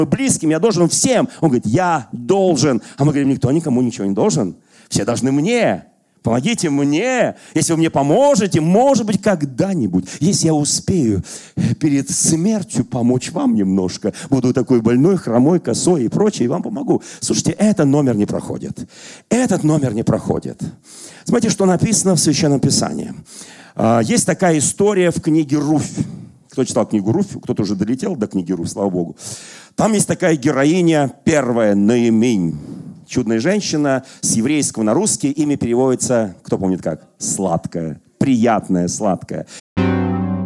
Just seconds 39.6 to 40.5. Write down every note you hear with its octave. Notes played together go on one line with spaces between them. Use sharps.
G2 F#3 C4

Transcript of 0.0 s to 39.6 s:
и близким, я должен всем. Он говорит, я должен. А мы говорим, никто никому ничего не должен. Все должны мне. Помогите мне. Если вы мне поможете, может быть, когда-нибудь, если я успею перед смертью помочь вам немножко, буду такой больной, хромой, косой и прочее, и вам помогу. Слушайте, этот номер не проходит. Этот номер не проходит. Смотрите, что написано в Священном Писании. А, есть такая история в книге Руфь. Кто читал книгу Руфь, кто-то уже долетел до книги Руфь, слава Богу. Там есть такая героиня, первая, Наимень чудная женщина, с еврейского на русский имя переводится, кто помнит как? Сладкая, приятная, сладкая.